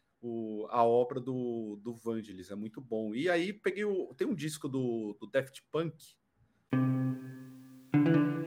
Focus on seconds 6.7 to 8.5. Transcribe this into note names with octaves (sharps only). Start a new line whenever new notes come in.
C3
D3
E3
D3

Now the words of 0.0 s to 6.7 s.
o, a obra do, do Vangelis, é muito bom. E aí peguei o. Tem um disco do, do Daft Punk,